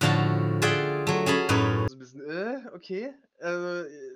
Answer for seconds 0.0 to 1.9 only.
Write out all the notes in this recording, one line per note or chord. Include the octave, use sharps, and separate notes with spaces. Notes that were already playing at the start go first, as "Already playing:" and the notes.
A2 D3 F3 F#4 F5 A5
F4 G#4 D5 E5 F#5 G5
F#3 A3
C#4 G#4 A5 B5
F#2 A2 D#4 B4